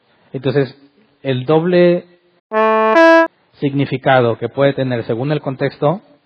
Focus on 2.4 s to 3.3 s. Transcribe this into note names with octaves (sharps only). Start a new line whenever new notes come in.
A3
E4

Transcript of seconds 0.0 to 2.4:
Entonces, el doble